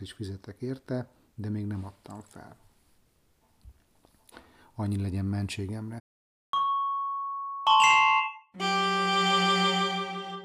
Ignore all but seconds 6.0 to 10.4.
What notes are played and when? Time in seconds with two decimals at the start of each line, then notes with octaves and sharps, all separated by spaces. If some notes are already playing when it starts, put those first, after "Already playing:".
6.53 C#6
7.67 A5 C6 C#6
7.80 C7 E7 F7
8.56 F#3 G4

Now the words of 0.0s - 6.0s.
is fizetek érte, de még nem adtam fel annyi legyen mentségemre,